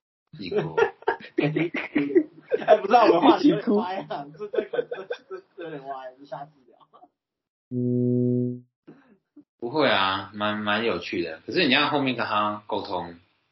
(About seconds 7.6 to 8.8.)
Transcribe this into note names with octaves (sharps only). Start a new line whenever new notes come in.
B2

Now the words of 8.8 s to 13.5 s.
不会啊，蛮蛮有趣的。可是你要后面跟他沟通